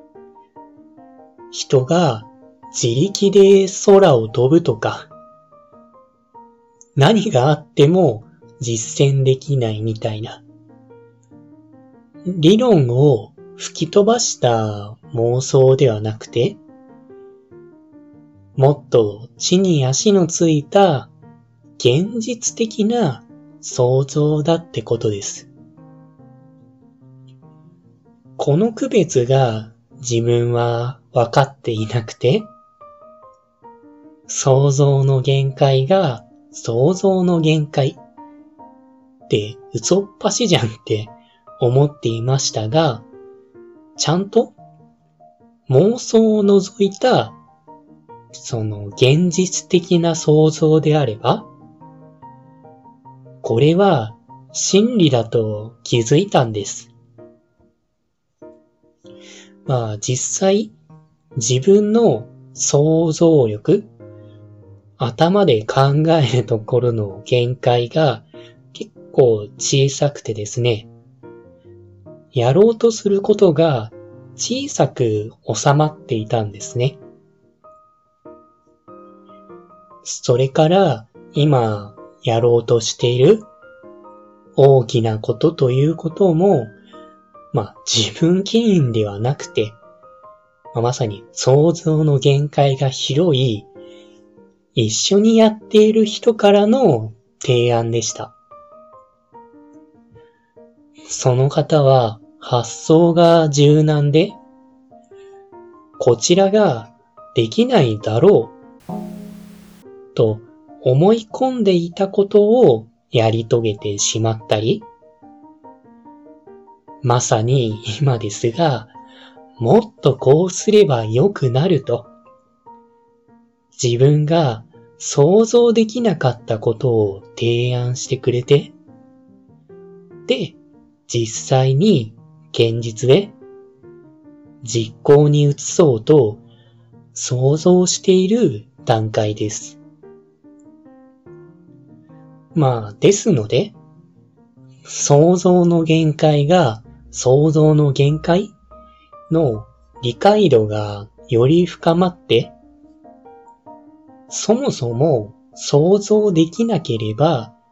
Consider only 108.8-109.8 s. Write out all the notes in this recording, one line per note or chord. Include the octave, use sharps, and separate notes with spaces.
F3 G#3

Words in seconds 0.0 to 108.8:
人が自力で空を飛ぶとか、何があっても実践できないみたいな、理論を吹き飛ばした妄想ではなくて、もっと地に足のついた現実的な想像だってことです。この区別が自分は分かっていなくて、想像の限界が想像の限界って嘘っぱしじゃんって思っていましたが、ちゃんと妄想を除いたその現実的な想像であれば、これは真理だと気づいたんです。まあ実際自分の想像力、頭で考えるところの限界が結構小さくてですね、やろうとすることが小さく収まっていたんですね。それから今やろうとしている大きなことということも、まあ自分起因ではなくて、まあ、まさに想像の限界が広い一緒にやっている人からの提案でした。その方は発想が柔軟で、こちらができないだろ